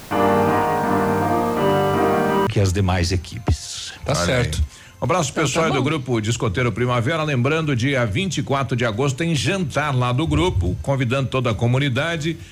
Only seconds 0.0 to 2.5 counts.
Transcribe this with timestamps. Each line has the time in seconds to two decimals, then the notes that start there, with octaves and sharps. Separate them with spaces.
0.11 G2 D#3 A#3 D4 G#4
0.47 G#2 D#3 G#3
0.83 G2 D#3 A#3 D4
1.20 F3 A#3 D#4
1.57 G2 D3 G3
1.93 G#2 D#3 G3 A#3 D#4
2.30 G3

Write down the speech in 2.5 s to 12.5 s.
que as demais equipes. Tá Olha certo. Aí. Um abraço então, pessoal tá do grupo Discoteiro Primavera. Lembrando, dia 24 de agosto tem jantar lá do grupo, convidando toda a comunidade.